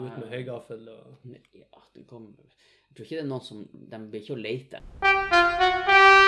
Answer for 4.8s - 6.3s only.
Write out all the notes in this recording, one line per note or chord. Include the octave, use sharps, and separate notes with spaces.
G4
F4
F#4
G4